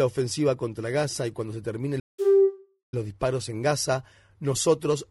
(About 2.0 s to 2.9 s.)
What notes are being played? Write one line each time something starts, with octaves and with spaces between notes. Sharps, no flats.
G4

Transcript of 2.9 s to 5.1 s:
los disparos en Gaza, nosotros